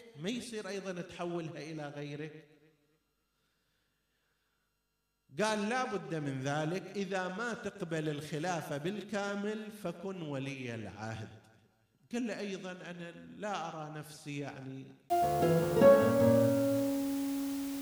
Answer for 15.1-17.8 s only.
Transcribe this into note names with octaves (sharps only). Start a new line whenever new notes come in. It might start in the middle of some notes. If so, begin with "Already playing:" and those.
Already playing: F4 F5
D2
E3 F4 F5
D2
A#4
A3 C#4 C#5
A#2
A#2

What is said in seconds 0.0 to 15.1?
ما يصير أيضا تحولها إلى غيرك. قال لا بد من ذلك إذا ما تقبل الخلافه بالكامل فكن ولي العهد. قال له أيضا أنا لا أرى نفسي يعني